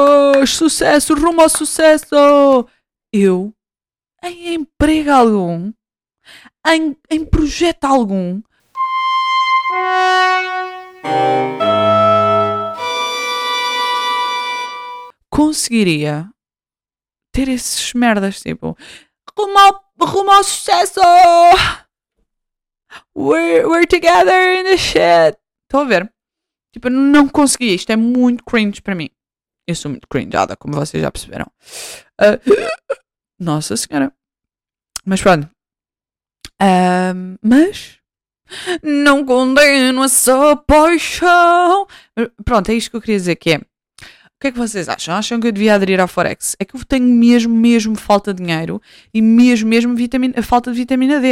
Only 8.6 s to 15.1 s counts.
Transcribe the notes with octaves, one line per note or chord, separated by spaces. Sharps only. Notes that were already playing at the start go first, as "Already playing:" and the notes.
C6
F#4
C3 D#3 C4 D4 C5
G#2 E5
B4 D6